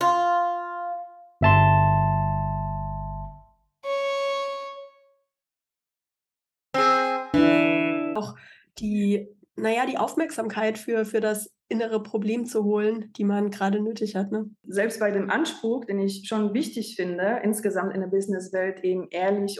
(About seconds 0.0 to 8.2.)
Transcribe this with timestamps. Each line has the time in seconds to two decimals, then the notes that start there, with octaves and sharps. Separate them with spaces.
0.01 F4
1.41 G1 E5 A5 C6
3.85 C#5
6.74 C4 G#4
7.34 E3 D4 E4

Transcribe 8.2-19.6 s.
auch die, naja, die Aufmerksamkeit für, für das innere Problem zu holen, die man gerade nötig hat. Ne? Selbst bei dem Anspruch, den ich schon wichtig finde, insgesamt in der Businesswelt eben ehrlich